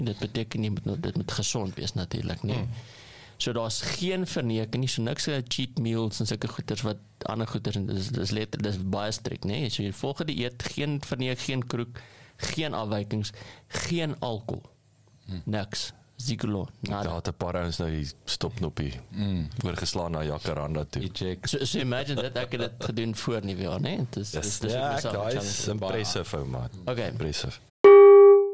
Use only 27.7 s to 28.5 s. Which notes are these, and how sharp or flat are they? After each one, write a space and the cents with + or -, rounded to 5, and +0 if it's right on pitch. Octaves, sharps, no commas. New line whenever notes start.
G4 +40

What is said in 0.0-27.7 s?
Dit beteken jy moet nou- dit moet gesond wees natuurlik, nee. Hmm. So daar's geen verneking nie, so niks uh, cheat meals en sulke goeders wat ander goeders en dis dis letter dis baie strik, nê. Nee. So jy volg die dieet, geen verneek, geen kroeg, geen afwykings, geen alkohol. Hmm. Niks. Zigolo. Daar Nada. het 'n paar ouens nou die stopknoppie mm. oorgeslaan na Jacaranda toe. So, so imagine dat ek het dit gedoen voor nie weer, né? Dit is Dis dis ja, 'n daai challenge. is impressive ou maat. Okay. Impressive.